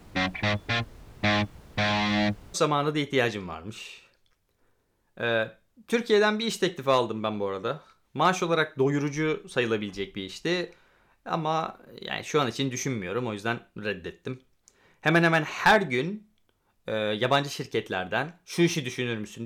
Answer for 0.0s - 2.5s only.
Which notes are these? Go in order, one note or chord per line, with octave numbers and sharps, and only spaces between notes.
F#2
G#2
A#2
G#2
G#2